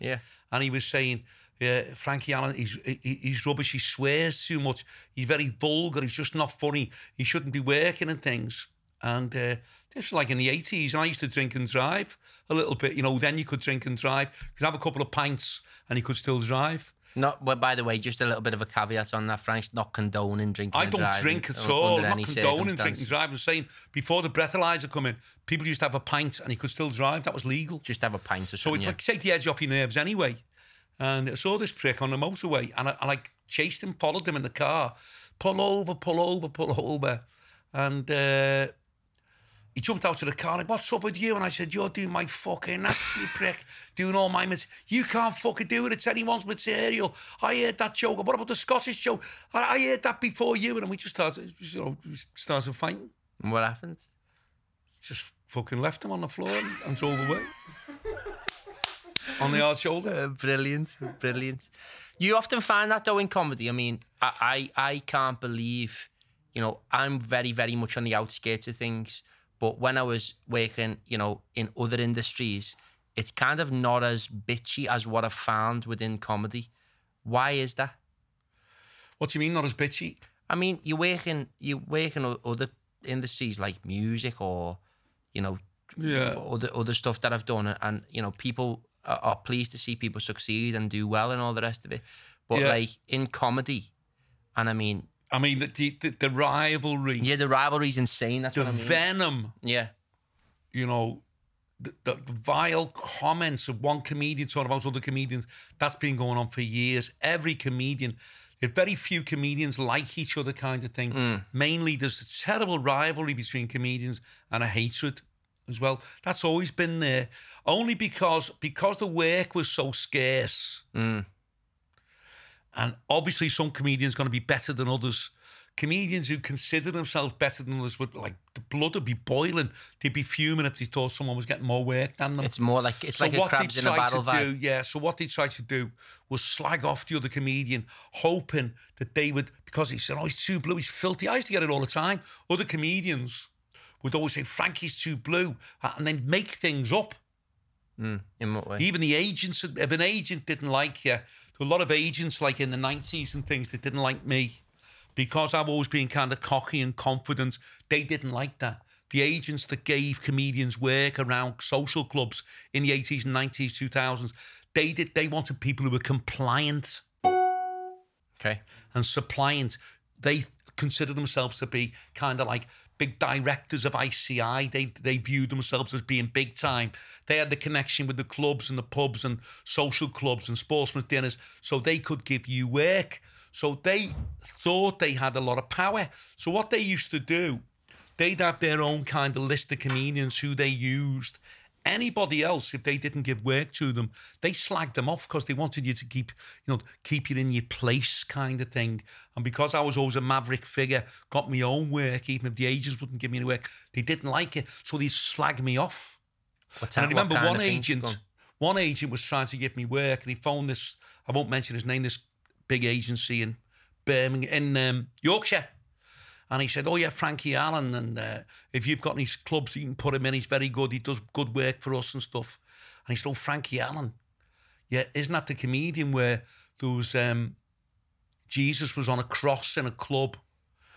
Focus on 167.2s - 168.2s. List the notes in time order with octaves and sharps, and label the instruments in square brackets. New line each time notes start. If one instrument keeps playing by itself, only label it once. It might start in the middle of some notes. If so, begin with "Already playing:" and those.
[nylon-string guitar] F#4 F#5